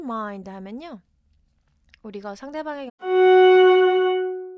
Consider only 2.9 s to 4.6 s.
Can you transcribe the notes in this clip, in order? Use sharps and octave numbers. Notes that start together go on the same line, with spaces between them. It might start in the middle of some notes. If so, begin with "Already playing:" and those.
F#4 F#5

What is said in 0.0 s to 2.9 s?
mind 하면요. 우리가 상대방에게